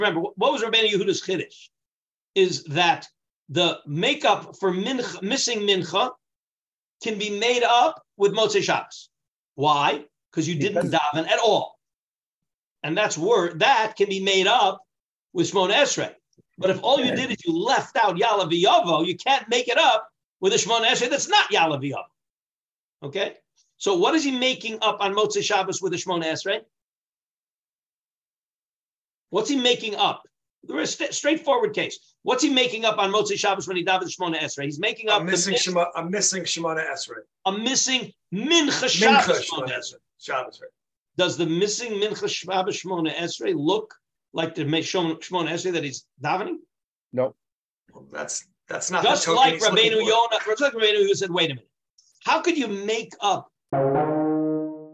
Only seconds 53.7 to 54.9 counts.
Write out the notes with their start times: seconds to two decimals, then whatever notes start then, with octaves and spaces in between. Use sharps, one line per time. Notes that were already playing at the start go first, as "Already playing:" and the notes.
53.73 C#3
53.94 D#3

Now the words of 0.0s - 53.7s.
Remember, what was Rabbeinu Yehuda's chiddush? Is that the makeup for mincha, missing mincha can be made up with Motzei Shabbos. Why? Because you didn't daven at all, and that's word that can be made up with Shmon Esrei. But if all you did is you left out Yala V'Yavo, you can't make it up with a Shemona Esrei that's not Yala V'Yavo. Okay? So what is he making up on Motzei Shabbos with a Shemona Esrei? What's he making up? There is st- straightforward case. What's he making up on Motzei Shabbos when he davens Shemona Esrei? He's making up I'm missing miss- Shema, I'm missing Shemona Esrei. a missing Mincha Mincha Shabbos Shemona Shemona Esrei. Esrei. Shabbos, right? Does the missing Mincha Shabbos Shemona Esrei look like the Ma- Shemona Shemona Esrei that he's davening? No. Well, that's that's not Just the token like he's looking Rabbeinu. Yonah, just like Rabbeinu who said, wait a minute, how could you make up